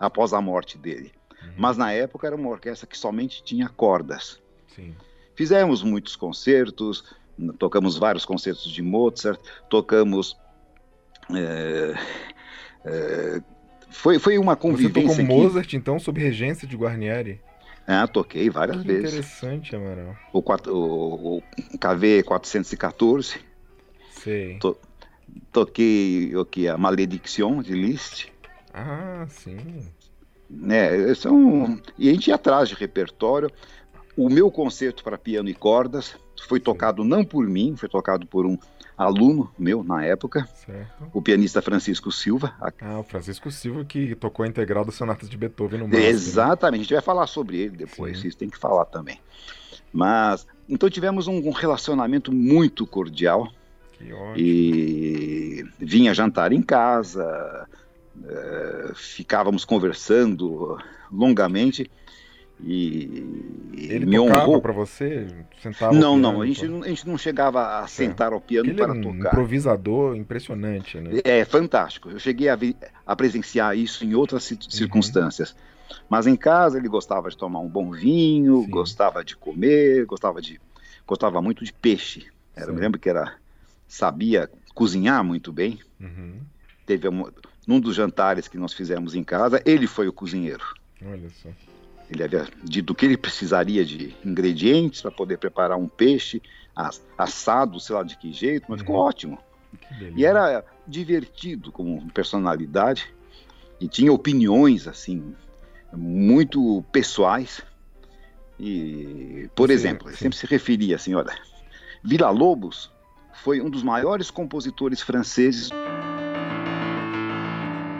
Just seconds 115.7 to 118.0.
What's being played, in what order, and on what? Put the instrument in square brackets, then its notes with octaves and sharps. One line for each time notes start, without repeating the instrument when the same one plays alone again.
[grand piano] D4
A1
D4
D4
A1
A2
A1
A2
A2
A2
A1
A1
G2